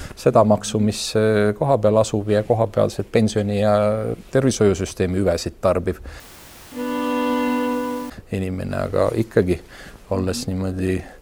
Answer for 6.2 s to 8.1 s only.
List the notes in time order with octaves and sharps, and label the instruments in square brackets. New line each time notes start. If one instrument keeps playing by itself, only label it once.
[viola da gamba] B3 D4 [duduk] B4